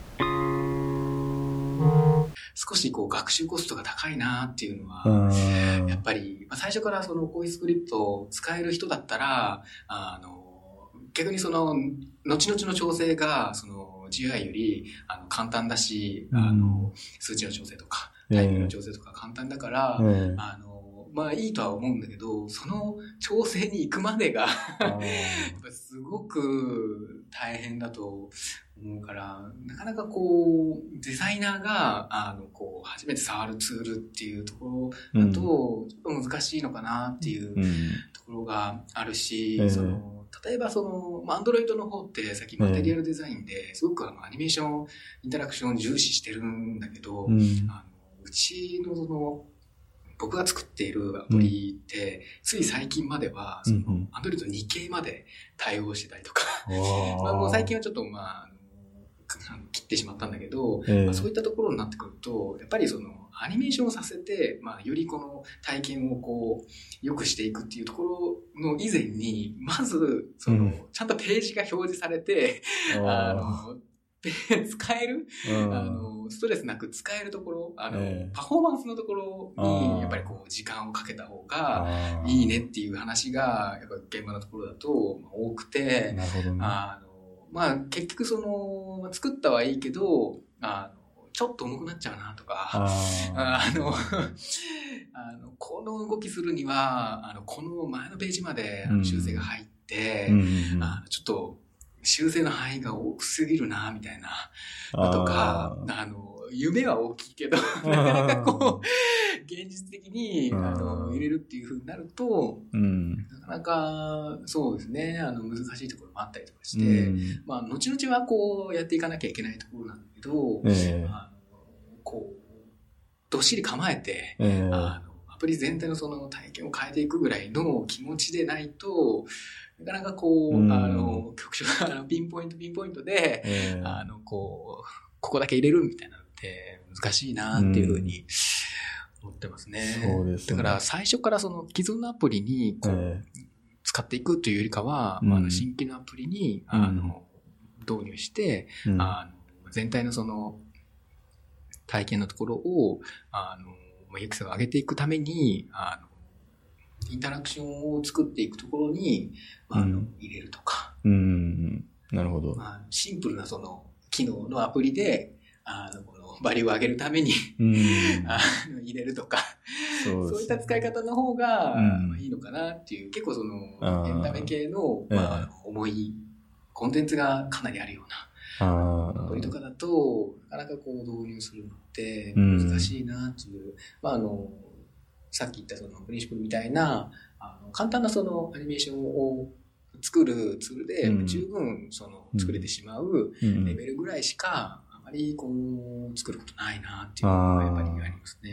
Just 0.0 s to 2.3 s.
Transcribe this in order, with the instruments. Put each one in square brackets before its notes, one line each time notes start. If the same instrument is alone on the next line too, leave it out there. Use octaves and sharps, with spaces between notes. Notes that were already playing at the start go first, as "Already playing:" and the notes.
[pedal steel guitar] C#3 F4 D#6
[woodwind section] D3 D#3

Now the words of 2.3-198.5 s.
少しこう学習コストが高いなっていうのは、ー、やっぱり、まあ、最初からそのコイスクリプトを使える人だったら、あの、逆にその、後々の調整が、その、GUI より、あの、簡単だし、あの、数値の調整とか、タイミングの調整とか簡単だから、えーあの、まあいいとは思うんだけど、その調整に行くまでが、すごく大変だと思うから、なかなかこう、デザイナーが、あの、こう、初めて触るツールっていうところだと、ちょっと難しいのかなっていううん。ところがあるし、ええ。その、例えばその、まあ、アンドロイドの方って、さっきマテリアルデザインで、すごくあの、アニメーション、インタラクションを重視してるんだけど、うん。あの、うちのその、僕が作っているアプリって、つい最近までは、そのうんうん、アンドロイド2系まで対応してたりとか、まあもう最近はちょっとまあ、切ってしまったんだけど、ええ。まあ、そういったところになってくると、やっぱりその、アニメーションをさせて、まあ、よりこの体験をこう、良くしていくっていうところの以前に、まず、その、うん。ちゃんとページが表示されて、ああの、で使えるーうん。あの、ストレスなく使えるところ、あの、ええ。パフォーマンスのところに、やっぱりこう、時間をかけた方が、いいねっていう話が、やっぱ現場のところだと、まあ多くて、なるほどね。あの、まあ、結局その、まあ作ったはいいけど、あの、ちょっと重くなっちゃうなとか、ああの、あの、この動きするには、あの、この前のページまで修正が入って、ーうんうん。あのちょっと、修正の範囲が多くすぎるな、みたいな。とか、あの、夢は大きいけど、なかなかこう、現実的に、あうの、ん入れるっていう風になると、う、うん。なかなか、そうですね、あの、難しいところもあったりとかして、うん。まあ、後々はこう、やっていかなきゃいけないところなんだけど、ええ。あの、こう、どっしり構えて、ええ。あの、アプリ全体のその体験を変えていくぐらいの気持ちでないと、なかなかこう、うん。あの、局所、あの、ピンポイントピンポイントで、ええ。あの、こう、ここだけ入れるみたいなのって難しいなっていうふうに思ってますね。そうですね。だから最初からその既存のアプリにこう、え使っていくというよりかは、うん。まああの新規のアプリに、あの、導入して、うん。あの、全体のその、体験のところを、あの、まあ UX を上げていくために、あの、インタラクションを作っていくところに、まああのうん。入れるとか、うん。うん。なるほど。まあ、シンプルなその、機能のアプリで、あの、この、バリューを上げるために、うん。あの入れるとか、そういった使い方の方が、いいのかなっていう、結構その、エンタメ系の、ええ。まあ重いコンテンツがかなりあるようなああ。アプリとかだと、なかなかこう導入するのってうん。難しいなっていう、まああの、さっき言ったそのプリンシプルみたいな、あの簡単なそのアニメーションを作るツールでうん。十分その作れてしまううん。レベルぐらいしか、りこう、作ることないなっていうのがやっぱりありますね。